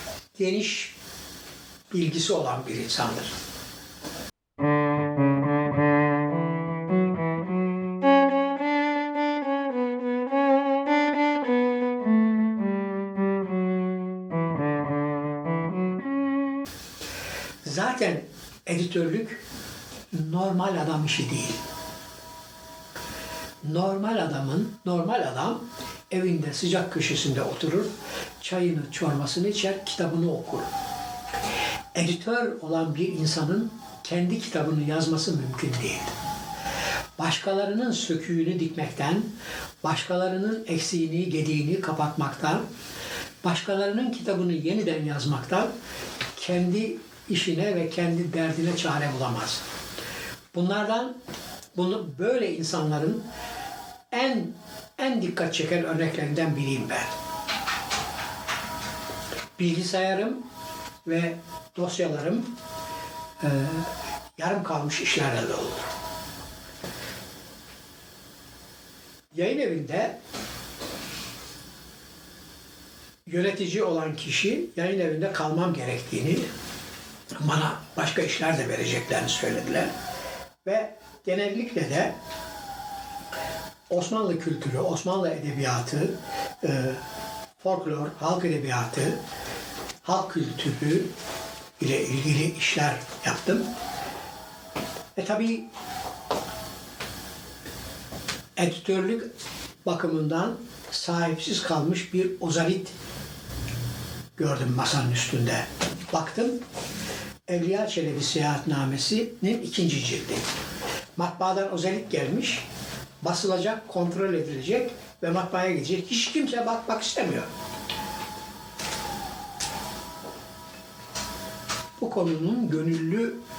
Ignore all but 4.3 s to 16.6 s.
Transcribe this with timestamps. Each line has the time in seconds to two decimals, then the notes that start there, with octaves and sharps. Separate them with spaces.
4.60 D3
5.17 C#3
5.45 D3
5.74 D3
6.32 E3
6.88 F#3
7.17 E3
7.45 F#3
8.03 C#4
8.31 C#4
8.60 D4
9.16 D4
9.45 C#4
9.73 B3
10.02 B3
10.30 C#4
10.87 D4
11.16 D4
11.45 B3
12.02 A3
12.59 G3
13.16 G3
13.45 F#3
14.30 E3
14.59 D3
14.87 D3
15.44 E3
15.72 F#3
16.01 C#4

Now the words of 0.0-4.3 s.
geniş bilgisi olan bir insandır.